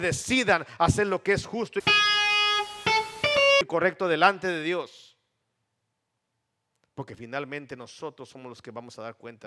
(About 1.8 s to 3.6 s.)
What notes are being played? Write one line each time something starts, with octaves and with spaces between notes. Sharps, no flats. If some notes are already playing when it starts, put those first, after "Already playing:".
G#4
A4
D5
C#5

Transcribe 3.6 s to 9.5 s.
y correcto delante de Dios. Porque finalmente nosotros somos los que vamos a dar cuenta